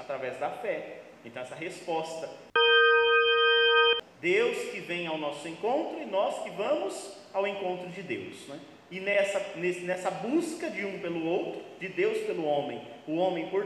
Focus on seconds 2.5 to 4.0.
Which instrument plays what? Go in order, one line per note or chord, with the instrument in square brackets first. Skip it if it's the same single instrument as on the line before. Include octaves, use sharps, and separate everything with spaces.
[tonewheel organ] A#4 D#6 G6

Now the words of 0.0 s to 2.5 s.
Através da fé. Então, essa resposta,